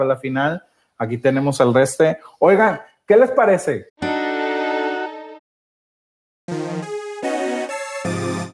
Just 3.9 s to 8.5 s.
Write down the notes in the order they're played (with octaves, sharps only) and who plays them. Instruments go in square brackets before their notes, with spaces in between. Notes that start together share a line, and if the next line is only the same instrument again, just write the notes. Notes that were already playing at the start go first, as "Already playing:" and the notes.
[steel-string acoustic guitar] D4 [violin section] D#4 A4 [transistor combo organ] F#4
[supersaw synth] D#3 F3
G#4
B3 C#4 D#4 F#4 D#5
C#5 A5 E6 C7
G#2 C3 F3 D6 D#6 A6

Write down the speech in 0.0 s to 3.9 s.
la final. Aquí tenemos el resto. Oigan, ¿Qué les parece?